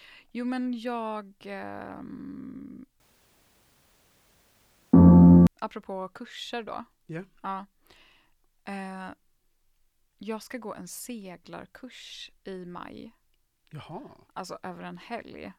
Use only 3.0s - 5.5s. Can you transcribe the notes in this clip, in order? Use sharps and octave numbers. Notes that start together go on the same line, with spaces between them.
F2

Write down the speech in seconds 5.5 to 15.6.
apropå kurser då. Ja. ja. Eh, jag ska gå en seglarkurs i maj. Jaha. Alltså över en helg.